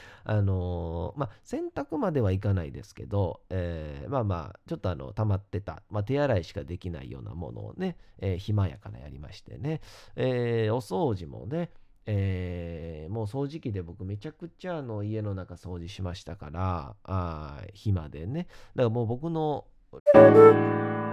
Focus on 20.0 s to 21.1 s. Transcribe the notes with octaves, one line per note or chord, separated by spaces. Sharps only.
D5
A2 E3 G#3 D4 F#4 C#5
A4